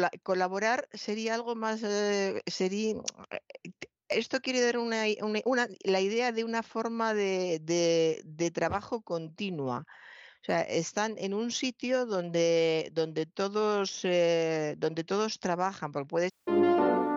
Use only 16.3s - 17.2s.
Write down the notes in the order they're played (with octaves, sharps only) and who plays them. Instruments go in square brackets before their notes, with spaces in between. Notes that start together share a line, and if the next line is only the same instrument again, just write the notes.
[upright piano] A2 G#3 D4 [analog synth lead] F4
[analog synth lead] F4
[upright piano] F#3 B3 F#4 A4 [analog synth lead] D4